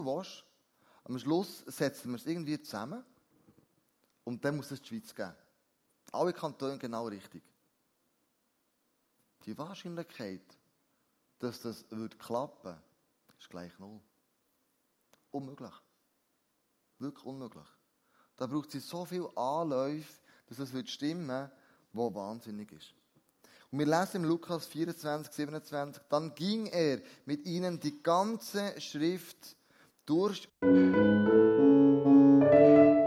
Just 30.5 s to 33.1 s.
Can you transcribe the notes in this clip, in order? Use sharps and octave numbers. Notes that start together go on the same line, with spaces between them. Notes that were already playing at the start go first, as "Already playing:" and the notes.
F#2 B4
G#2 B4
A2 A4
C#3
C#3
D5
D3 E5
E5